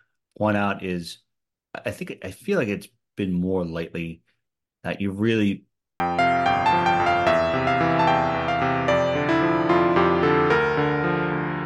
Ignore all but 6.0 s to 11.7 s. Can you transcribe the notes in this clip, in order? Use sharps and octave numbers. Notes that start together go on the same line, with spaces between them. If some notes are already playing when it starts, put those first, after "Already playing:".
Already playing: F2 F3 G5
C3 F5
G1 G5
A5
F3
G5
F2
F5
E2 E5
C3
F5
E3
A5
E2 G5
E2
F5
C3
F2 D5
D3
E4
F3
F2 F4
F2 G4
D3 A4
D2 A#4
D3
F3
D2